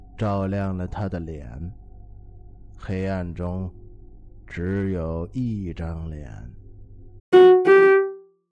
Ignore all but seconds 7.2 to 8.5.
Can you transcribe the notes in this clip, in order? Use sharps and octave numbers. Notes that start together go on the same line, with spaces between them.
F#4
G4